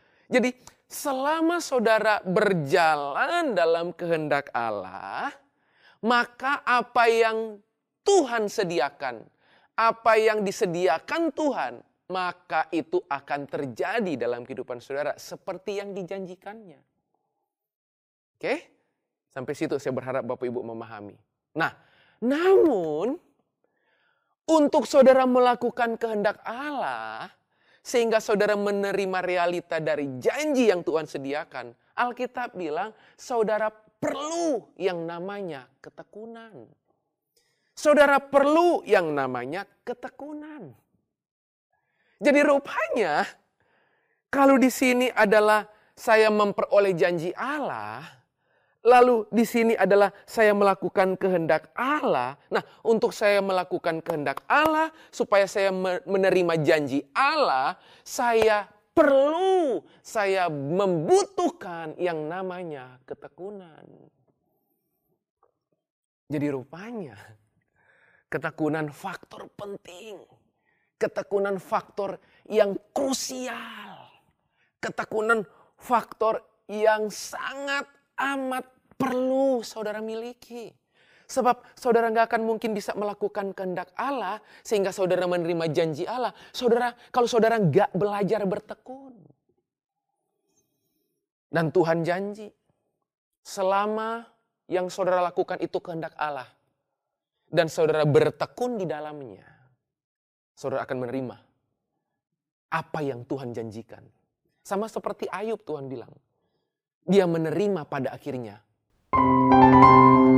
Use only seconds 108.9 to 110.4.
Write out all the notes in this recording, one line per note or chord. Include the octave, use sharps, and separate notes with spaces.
C6
C3 B5
C3 G5
A5
B5
C3 C6
C3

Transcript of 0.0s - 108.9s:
Jadi selama saudara berjalan dalam kehendak Allah, maka apa yang Tuhan sediakan, apa yang disediakan Tuhan, maka itu akan terjadi dalam kehidupan saudara seperti yang dijanjikannya. Oke? Sampai situ saya berharap Bapak Ibu memahami. Nah, namun untuk saudara melakukan kehendak Allah sehingga saudara menerima realita dari janji yang Tuhan sediakan, Alkitab bilang saudara perlu yang namanya ketekunan. Saudara perlu yang namanya ketekunan. Jadi rupanya kalau di sini adalah saya memperoleh janji Allah, lalu di sini adalah saya melakukan kehendak Allah. Nah, untuk saya melakukan kehendak Allah supaya saya menerima janji Allah, saya perlu saya membutuhkan yang namanya ketekunan. Jadi rupanya ketekunan faktor penting Ketekunan faktor yang krusial. Ketekunan faktor yang sangat amat perlu saudara miliki. Sebab saudara nggak akan mungkin bisa melakukan kehendak Allah sehingga saudara menerima janji Allah. Saudara, kalau saudara nggak belajar bertekun. Dan Tuhan janji, selama yang saudara lakukan itu kehendak Allah. Dan saudara bertekun di dalamnya saudara akan menerima apa yang Tuhan janjikan. Sama seperti Ayub Tuhan bilang. Dia menerima pada akhirnya